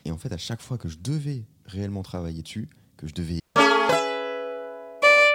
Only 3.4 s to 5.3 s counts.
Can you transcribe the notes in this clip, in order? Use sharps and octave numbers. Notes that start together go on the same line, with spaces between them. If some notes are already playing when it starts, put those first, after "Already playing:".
A3 C#4 G#4
B4 E5
D5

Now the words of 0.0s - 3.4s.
Et en fait, à chaque fois que je devais réellement travailler dessus, que je devais